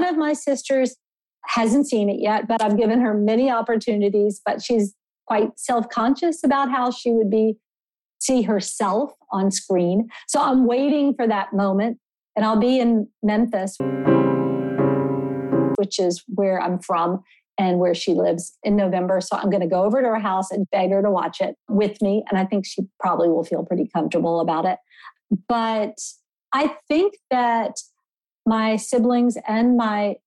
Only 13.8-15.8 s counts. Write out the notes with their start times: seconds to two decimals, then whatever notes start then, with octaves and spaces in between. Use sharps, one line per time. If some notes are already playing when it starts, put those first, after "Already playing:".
Already playing: C#3 G3 C4
14.05 C#3 E3 G3 C4
14.78 C#3 E3 G3 C4
15.51 C#3 E3 G3 C4